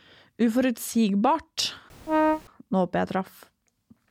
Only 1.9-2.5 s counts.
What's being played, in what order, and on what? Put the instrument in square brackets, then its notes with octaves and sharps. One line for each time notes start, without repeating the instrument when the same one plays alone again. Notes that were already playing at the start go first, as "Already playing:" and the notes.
[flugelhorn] D#4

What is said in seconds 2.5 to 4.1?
Nå håper jeg traff.